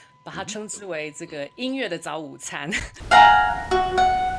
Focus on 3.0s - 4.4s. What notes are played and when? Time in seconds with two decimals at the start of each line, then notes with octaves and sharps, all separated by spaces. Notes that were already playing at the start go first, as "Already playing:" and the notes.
3.11 F5 F#5 G#5 A#5
3.71 F#4
3.98 F#5